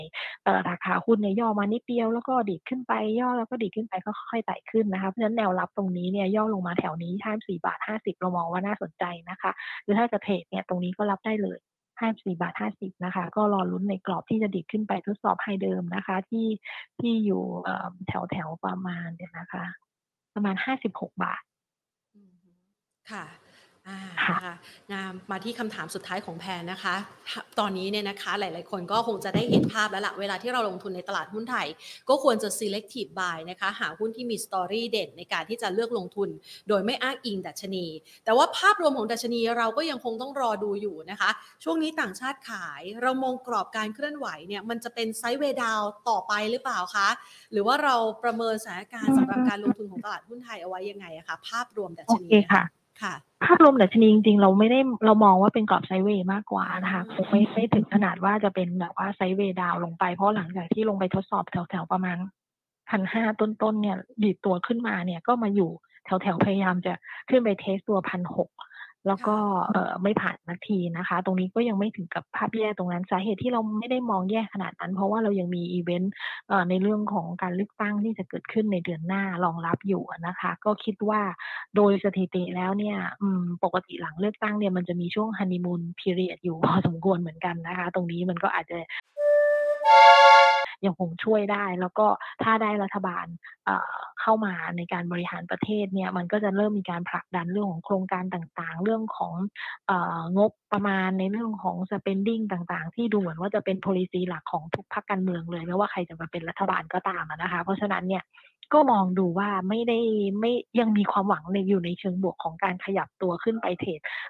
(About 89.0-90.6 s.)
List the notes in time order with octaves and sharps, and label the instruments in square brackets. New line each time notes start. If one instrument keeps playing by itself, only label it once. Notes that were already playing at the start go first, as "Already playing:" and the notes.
[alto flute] D5
[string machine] C#5 F5 [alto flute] A5
[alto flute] A5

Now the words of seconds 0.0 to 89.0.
ราคาหุ้นเนี่ยย่อมานิดเดียว แล้วก็ดีดขึ้นไปย่อแล้วก็ดีดขึ้นไปก็ค่อยๆไต่ขึ้นนะคะเพราะฉะนั้นแนวรับตรงนี้เนี่ยย่อลงมาแถวนี้ห้าสี่บาทห้าสิบเรามองว่าน่าสนใจนะคะหรือถ้าจะเทรดเนี่ยตรงนี้ก็รับได้เลยห้าสี่บาทห้าสิบนะคะ ก็รอลุ้นในกรอบที่จะดีดขึ้นไปทดสอบไฮเดิมนะคะ ที่ที่อยู่แถวแถวประมาณเดี๋ยนะคะประมาณห้าสิบหกบาทค่ะงามมาที่คำถามสุดท้ายของแพนนะคะตอนนี้เนี่ยนะคะหลาย ๆ คนก็คงจะได้เห็นภาพแล้วล่ะเวลาที่เราลงทุนในตลาดหุ้นไทย ก็ควรจะ selective buy นะคะ หาหุ้นที่มี story เด่นในการที่จะเลือกลงทุน โดยไม่อ้างอิงดัชนีแต่ว่าภาพรวมของดัชนีเราก็ยังคงต้องรอดูอยู่นะคะช่วงนี้ต่างชาติขายเรามองกรอบการเคลื่อนไหวเนี่ยมันจะเป็นไซด์เวย์ดาวต่อไปหรือเปล่าคะหรือว่าเราประเมินสถานการณ์สำหรับการลงทุนของตลาดหุ้นไทยเอาไว้ยังไงอะคะภาพรวมดัโอชนีเคค่ะค่ะภาพรวมดัชนีจริงๆ เราไม่ได้เรามองว่าเป็นกรอบไซด์เวย์มากกว่านะคะคงไม่ไม่ถึงขนาดว่าจะเป็นแบบว่าไซด์เวย์ดาวน์ลงไป เพราะหลังจากที่ลงไปทดสอบแถวๆประมาณพันห้าต้นๆเนี่ยดีดตัวขึ้นมาเนี่ยก็มาอยู่แถวๆพยายามจะ ขึ้นไป test ตัวพันหก แล้วก็เอ่อไม่ผ่านสักทีนะคะ ตรงนี้ก็ยังไม่ถึงกับภาพแย่ตรงนั้นสาเหตุที่เราไม่ได้มองแย่ขนาดนั้น เพราะว่าเรายังมีอีเวนต์เอ่อในเรื่องของการเลือกตั้งที่จะเกิดขึ้นในเดือนหน้ารองรับอยู่อะนะคะ ก็คิดว่า โดยสถิติแล้วเนี่ยอืมปกติหลังเลือกตั้งเนี่ยมันจะมีช่วง honeymoon period อยู่พอสมควรเหมือนกันนะคะ ตรงนี้มันก็อาจจะ